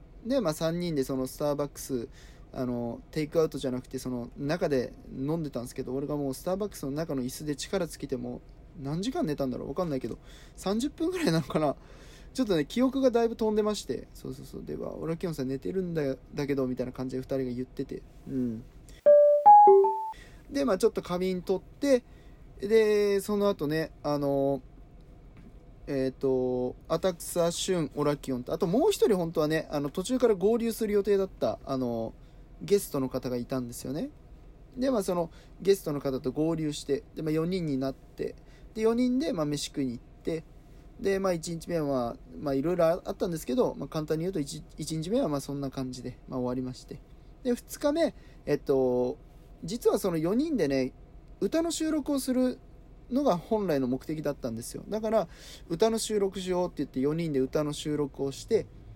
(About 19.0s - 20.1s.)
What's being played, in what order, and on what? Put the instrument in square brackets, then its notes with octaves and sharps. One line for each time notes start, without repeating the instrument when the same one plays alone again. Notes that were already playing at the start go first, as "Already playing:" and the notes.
[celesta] D5
G#5
G4
A5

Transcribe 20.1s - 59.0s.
で、まあちょっと仮眠取って、で、その後ね、あの、えっ、ー、と、アタクサ、シュン、オラキオンと、あともう一人本当はね、あの、途中から合流する予定だった、あの、ゲストの方がいたんですよね。で、まあその、ゲストの方と合流して、で、まあ4人になって、で、4人で、まあ、飯食いに行って、で、まあ、1日目は、まあ、いろいろあったんですけど、まあ、簡単に言うと1、1日目は、まあ、そんな感じで、まあ、終わりまして。で、2日目、えっと、実はその4人でね、歌の収録をするのが本来の目的だったんですよ。だから、歌の収録しようって言って4人で歌の収録をして、